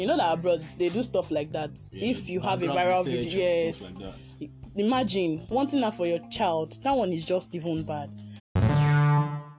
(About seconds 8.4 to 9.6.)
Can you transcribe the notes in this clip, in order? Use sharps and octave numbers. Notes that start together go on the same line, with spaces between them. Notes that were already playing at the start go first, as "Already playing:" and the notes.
F#2
A2
D3